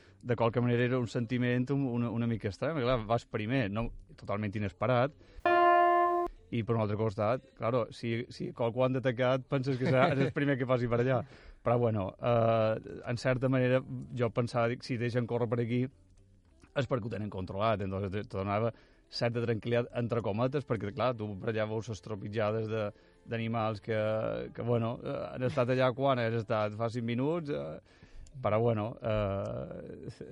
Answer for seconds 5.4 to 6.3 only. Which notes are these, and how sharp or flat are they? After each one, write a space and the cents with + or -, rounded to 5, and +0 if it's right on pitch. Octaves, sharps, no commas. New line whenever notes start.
F4 +0 D#5 +0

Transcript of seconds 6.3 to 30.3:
i per un altre costat, claro, si, si qualcú han detectat, penses que serà el primer que passi per allà. Però, bueno, eh, en certa manera, jo pensava, dic, si deixen córrer per aquí, és perquè ho tenen controlat, entonces te, donava certa tranquil·litat entre cometes, perquè, clar, tu per allà veus les tropitjades de- d'animals que, que, bueno, eh, han estat allà quan has estat? Fa cinc minuts, eh, però, bueno, eh,